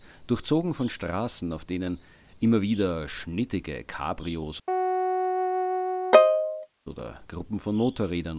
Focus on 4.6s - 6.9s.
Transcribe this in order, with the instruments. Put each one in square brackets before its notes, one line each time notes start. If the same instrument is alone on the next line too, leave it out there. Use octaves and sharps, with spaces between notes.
[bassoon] F#4
[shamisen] C5 D#5